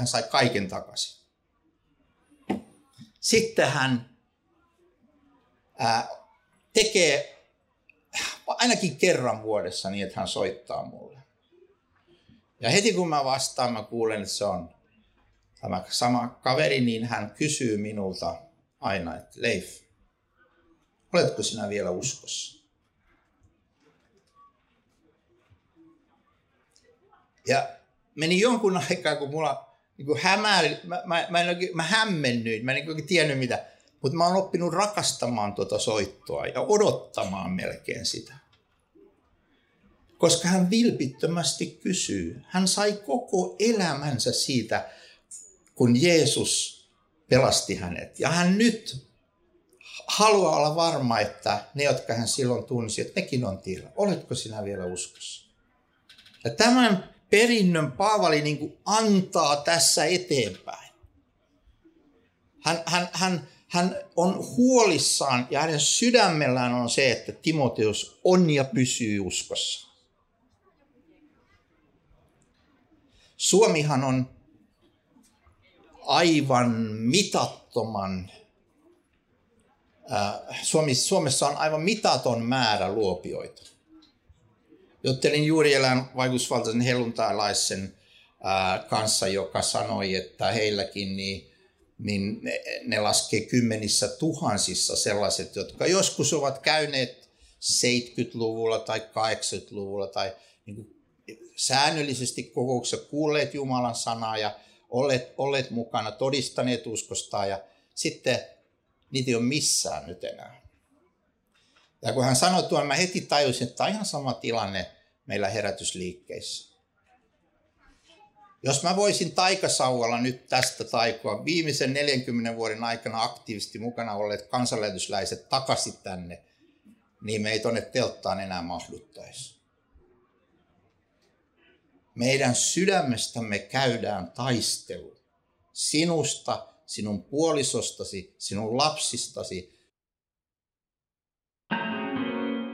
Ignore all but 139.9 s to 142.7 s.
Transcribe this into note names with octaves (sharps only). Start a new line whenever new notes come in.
F#3 A3 A#5 G6
C4 C#4 F#4 G#4
A#3 B3 C#4 F#4 C5